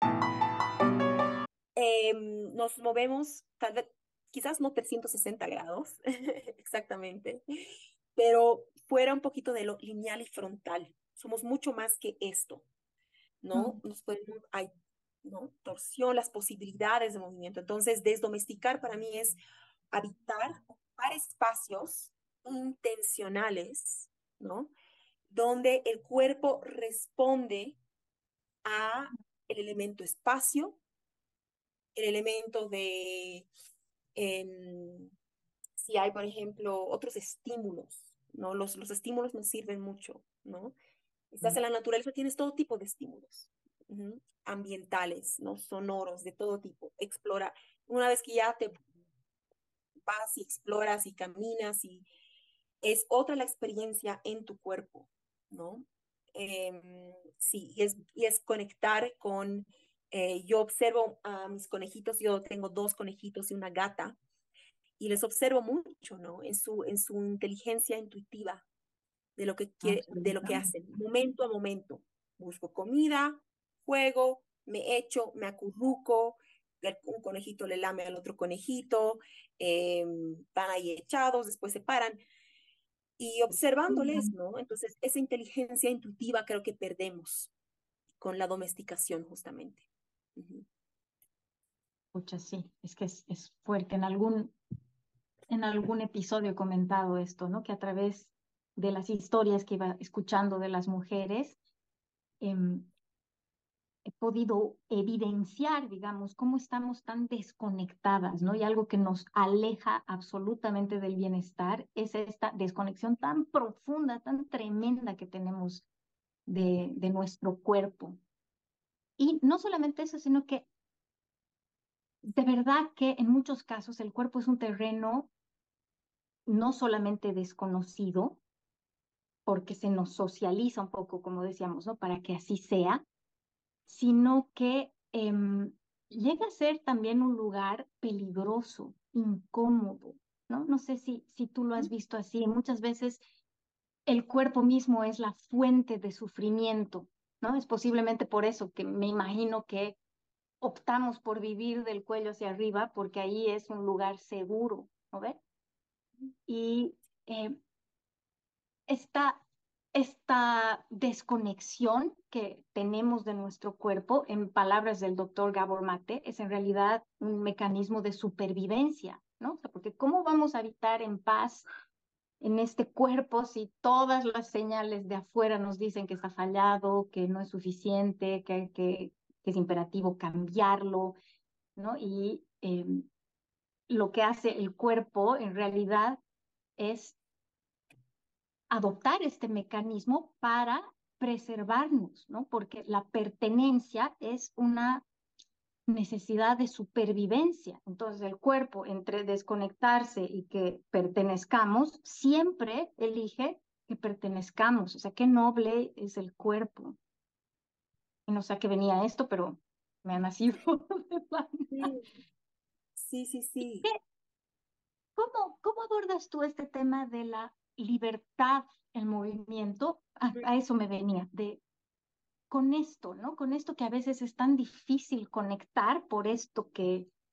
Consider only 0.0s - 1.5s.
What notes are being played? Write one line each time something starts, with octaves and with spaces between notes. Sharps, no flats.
B1 A2 E3 A5
B5
A5
B5
B1 B2 G3 D5
C#5
D5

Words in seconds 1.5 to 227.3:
em, nos movemos, tal vez, quizás no 360 grados exactamente, pero fuera un poquito de lo lineal y frontal somos mucho más que esto, ¿no? Nos podemos, hay, ¿no? Torsión, las posibilidades de movimiento. Entonces, desdomesticar para mí es habitar, ocupar espacios intencionales, ¿no? Donde el cuerpo responde a el elemento espacio, el elemento de, em, si hay, por ejemplo, otros estímulos, ¿no? Los, los estímulos nos sirven mucho, ¿no? Estás en la naturaleza, tienes todo tipo de estímulos ambientales, ¿no? Sonoros, de todo tipo. Explora. Una vez que ya te vas y exploras y caminas y es otra la experiencia en tu cuerpo, ¿no? Em, sí, y es, y es conectar con, eh, yo observo a mis conejitos, yo tengo dos conejitos y una gata, y les observo mucho, ¿no? En su, en su inteligencia intuitiva, de lo que, quiere, de lo que hacen, momento a momento. Busco comida, juego, me echo, me acurruco, un conejito le lame al otro conejito, eh, van ahí echados, después se paran. Y observándoles, ¿no? Entonces, esa inteligencia intuitiva creo que perdemos con la domesticación, justamente. Escucha, sí, es que es, es fuerte. En algún, en algún episodio he comentado esto, ¿no? Que a través de las historias que iba escuchando de las mujeres, em, he podido evidenciar, digamos, cómo estamos tan desconectadas, ¿no? Y algo que nos aleja absolutamente del bienestar es esta desconexión tan profunda, tan tremenda que tenemos de, de nuestro cuerpo. Y no solamente eso, sino que de verdad que en muchos casos el cuerpo es un terreno no solamente desconocido, porque se nos socializa un poco, como decíamos, ¿no? Para que así sea, sino que em, llega a ser también un lugar peligroso, incómodo, ¿no? No sé si, si tú lo has visto así. Muchas veces el cuerpo mismo es la fuente de sufrimiento, ¿no? Es posiblemente por eso que me imagino que optamos por vivir del cuello hacia arriba, porque ahí es un lugar seguro, ¿no ve? Y eh, esta, esta desconexión que tenemos de nuestro cuerpo, en palabras del doctor Gabor Mate, es en realidad un mecanismo de supervivencia, ¿no? Porque ¿cómo vamos a habitar en paz en este cuerpo si todas las señales de afuera nos dicen que está fallado, que no es suficiente, que, que, que es imperativo cambiarlo, ¿no? Y em, lo que hace el cuerpo en realidad es adoptar este mecanismo para preservarnos, ¿no? Porque la pertenencia es una necesidad de supervivencia. Entonces el cuerpo, entre desconectarse y que pertenezcamos, siempre elige que pertenezcamos. O sea, qué noble es el cuerpo. Y no sé a qué venía esto, pero me ha nacido. sí, sí, sí. ¿Cómo, ¿Cómo abordas tú este tema de la libertad en movimiento? A, eso me venía, de con esto, ¿no? Con esto que a veces es tan difícil conectar por esto que,